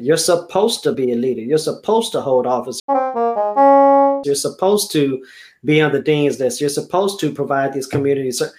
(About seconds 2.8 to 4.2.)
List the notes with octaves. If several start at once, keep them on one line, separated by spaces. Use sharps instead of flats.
C#4
C4
A#3
G#3
C#4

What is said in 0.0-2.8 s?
You're supposed to be a leader. You're supposed to hold office.